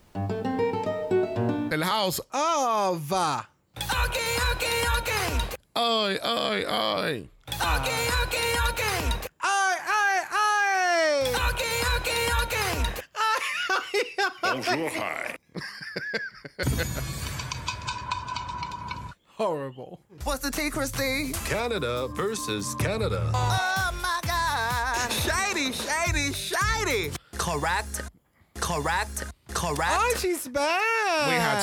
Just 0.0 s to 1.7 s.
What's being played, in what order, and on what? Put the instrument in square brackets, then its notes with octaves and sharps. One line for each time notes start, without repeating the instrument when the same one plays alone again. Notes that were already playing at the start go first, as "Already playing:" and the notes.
[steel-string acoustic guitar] G2
A3
C4
A#4
A4
D#5
F#4
E5
A#2
D4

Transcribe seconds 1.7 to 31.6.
el House. of. Okay, okay, okay. Ay, ay, ay. Okay, okay, okay. ¡Ay, ay, ay! Okay, okay, okay. Bonjour, hi. Horrible. What's the tea, Christy? Canada versus Canada. Oh my God. Shady, shady, shady. Correct, correct, correct. Oh, she's back. We had